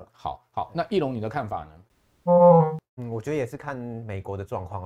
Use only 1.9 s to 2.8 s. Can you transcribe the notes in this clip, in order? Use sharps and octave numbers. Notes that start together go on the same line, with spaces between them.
F3
F3
E3
D#3